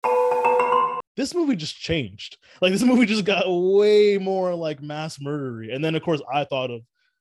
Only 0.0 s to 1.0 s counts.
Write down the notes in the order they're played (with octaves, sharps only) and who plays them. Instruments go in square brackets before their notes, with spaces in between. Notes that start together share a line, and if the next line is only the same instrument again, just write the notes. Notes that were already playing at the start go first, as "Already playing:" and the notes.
[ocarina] B4 [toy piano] A5 B5
[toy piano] A5
A#5
B5
C6